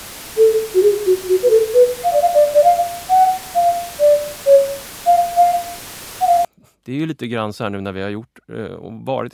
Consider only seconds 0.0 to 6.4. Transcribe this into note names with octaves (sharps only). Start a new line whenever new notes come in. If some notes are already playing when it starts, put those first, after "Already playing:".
A4
F#4
G#4
F#4
F#4
B4
A4
B4
F5
D5
F5
D5
D5
F5
F#5
F5
D5
C#5
F5
F5
F#5
F5